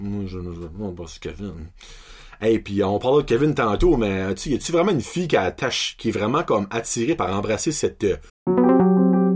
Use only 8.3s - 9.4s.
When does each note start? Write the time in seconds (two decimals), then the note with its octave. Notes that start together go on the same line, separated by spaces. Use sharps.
8.47 F#3
8.58 B3
8.64 G4
8.69 C4
8.79 F#3 G4
8.97 C4
9.13 G4